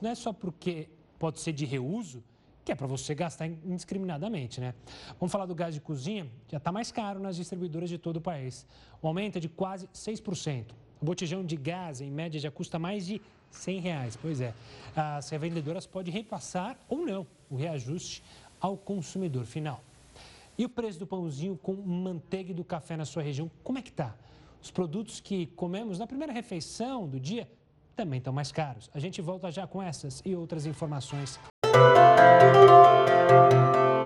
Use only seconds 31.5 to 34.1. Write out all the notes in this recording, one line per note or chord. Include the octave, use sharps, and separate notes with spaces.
A4
C3 B4
A3 F4
F3 E4
C3 F4
G4
C3
F4
A3
F3 F4
C3
C3
A3